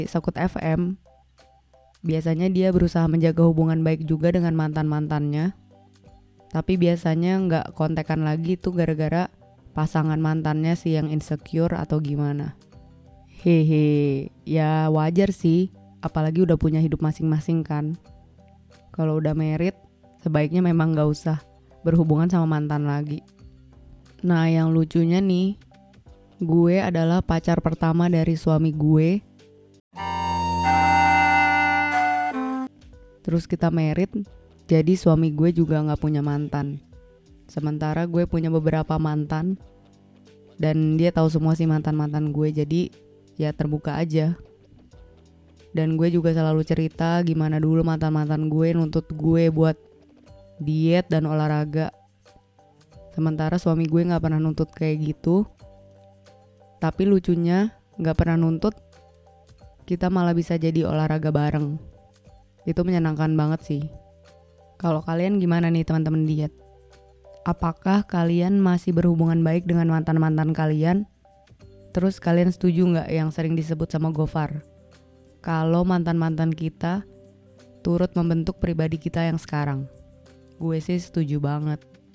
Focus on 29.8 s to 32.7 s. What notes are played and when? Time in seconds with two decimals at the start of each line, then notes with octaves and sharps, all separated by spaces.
29.98 F2 G3 A#5
30.65 D4 G5
31.92 F#5
32.33 A3 C4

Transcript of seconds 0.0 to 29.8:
Sekut FM, biasanya dia berusaha menjaga hubungan baik juga dengan mantan-mantannya. Tapi biasanya nggak kontekan lagi tuh gara-gara pasangan mantannya sih yang insecure atau gimana. Hehe, ya wajar sih, apalagi udah punya hidup masing-masing kan. Kalau udah merit, sebaiknya memang gak usah berhubungan sama mantan lagi. Nah yang lucunya nih, gue adalah pacar pertama dari suami gue.